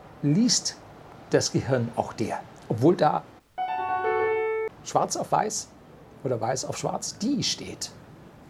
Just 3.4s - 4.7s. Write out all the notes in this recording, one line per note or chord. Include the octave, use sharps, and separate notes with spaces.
F#5
A5
F#4
F#4
A4
A4